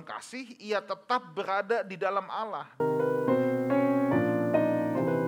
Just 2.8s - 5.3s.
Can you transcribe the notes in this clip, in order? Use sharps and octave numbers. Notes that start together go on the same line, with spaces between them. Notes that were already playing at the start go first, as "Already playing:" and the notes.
Already playing: C3 D#3 A#4
B4
B2 C4 C5
C#4 C#5
A#2 F3 D4 D5
D#4 D#5
C3 E3 C5
B4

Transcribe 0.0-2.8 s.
kasih, ia tetap berada di dalam Allah